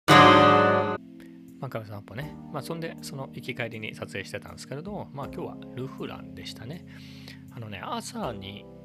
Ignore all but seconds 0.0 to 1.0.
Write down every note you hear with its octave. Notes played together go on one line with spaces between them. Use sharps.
G#2 F#3 G#3 D4